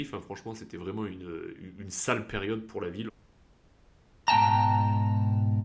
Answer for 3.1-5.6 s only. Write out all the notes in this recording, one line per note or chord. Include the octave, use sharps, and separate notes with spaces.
G#2 B2 G5 A5 A#5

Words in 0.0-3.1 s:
Franchement, c'était vraiment une, une sale période pour la ville.